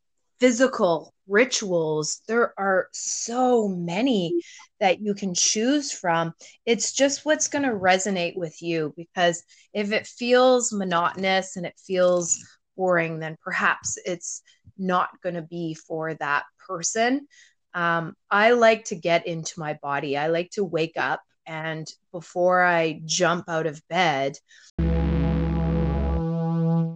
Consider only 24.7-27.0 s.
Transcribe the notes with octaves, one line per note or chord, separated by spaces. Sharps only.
C#2 E3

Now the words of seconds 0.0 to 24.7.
physical rituals. There are so many that you can choose from. It's just what's going to resonate with you because if it feels monotonous and it feels boring, then perhaps it's not going to be for that person. Um, I like to get into my body. I like to wake up and before I jump out of bed,